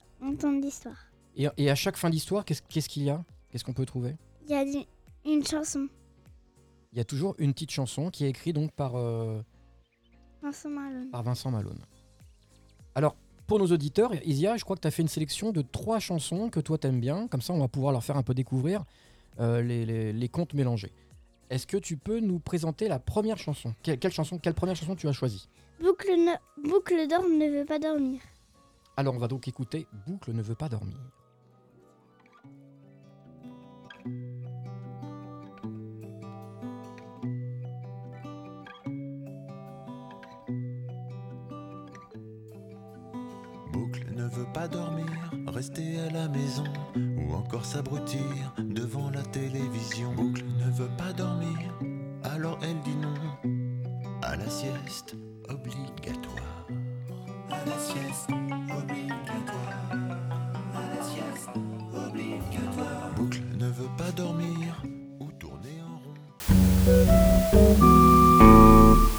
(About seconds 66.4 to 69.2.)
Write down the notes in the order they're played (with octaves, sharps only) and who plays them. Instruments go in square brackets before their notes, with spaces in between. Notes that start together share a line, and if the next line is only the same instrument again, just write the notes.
[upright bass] C#2 F#2
[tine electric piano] F#3 [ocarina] B4
[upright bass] D1 A1 [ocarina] E5
[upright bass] C#2 G2 [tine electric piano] G4 A4 D#5
[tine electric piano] E3 B3 F#4 [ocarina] D6
[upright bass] D1 F4 [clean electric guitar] A2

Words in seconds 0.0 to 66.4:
entendre l'histoire. Et, et à chaque fin d'histoire, qu'est-ce qu'est-ce qu'il y a? Qu'est-ce qu'on peut trouver? Il y a du- une chanson. Il y a toujours une petite chanson qui est écrite donc par, euh, Vincent Malone. par Vincent Malone. Alors, pour nos auditeurs, Isia, je crois que tu as fait une sélection de trois chansons que toi t'aimes bien. Comme ça, on va pouvoir leur faire un peu découvrir euh, les, les- les contes mélangés. Est-ce que tu peux nous présenter la première chanson? Quelle, quelle chanson Quelle première chanson tu as choisie? Boucle, ne- Boucle d'or ne veut pas dormir. Alors, on va donc écouter Boucle ne veut pas dormir. Veut pas dormir, rester à la maison ou encore s'abrutir devant la télévision. Boucle ne veut pas dormir, alors elle dit non à la sieste obligatoire. À la sieste obligatoire. À la sieste obligatoire. Boucle ne veut pas dormir ou tourner en rond.